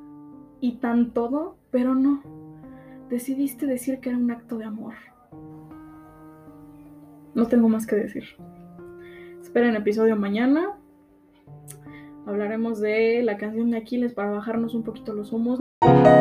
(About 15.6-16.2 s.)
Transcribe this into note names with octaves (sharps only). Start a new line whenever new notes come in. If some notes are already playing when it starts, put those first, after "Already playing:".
C#3 F3 B3 F4 F#5 A#5
D#5 F#5